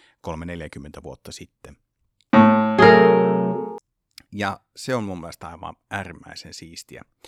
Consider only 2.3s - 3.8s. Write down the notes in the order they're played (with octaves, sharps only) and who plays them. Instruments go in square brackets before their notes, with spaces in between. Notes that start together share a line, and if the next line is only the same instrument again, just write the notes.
[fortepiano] A2
[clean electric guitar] C3 F#3 A3 [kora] G#4 A#4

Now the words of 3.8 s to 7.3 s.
Ja se on mun mielestä aivan äärimmäisen siistiä.